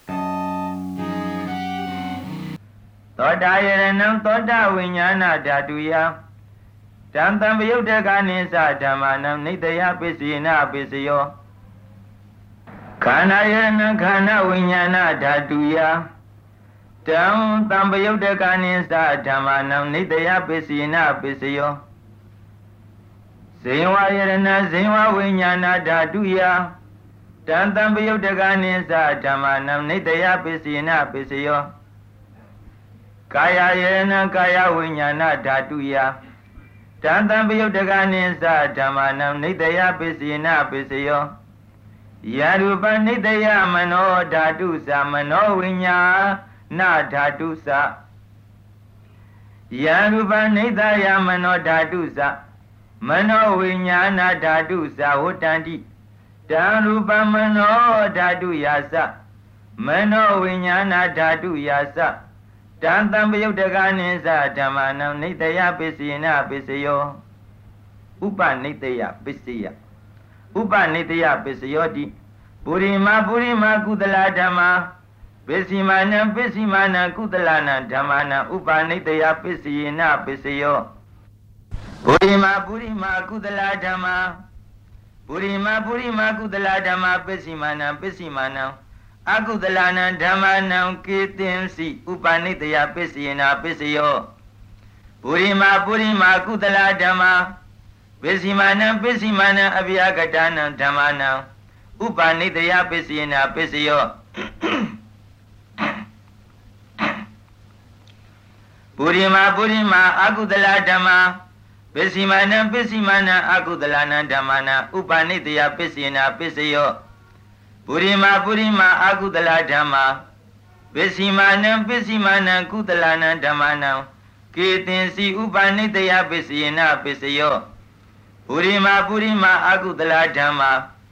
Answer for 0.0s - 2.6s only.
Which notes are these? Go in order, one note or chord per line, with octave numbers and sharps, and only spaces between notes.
F#2 D#5 A5
F3 D#4 G#4
G4 F#5
C4 D4
F#2 D#3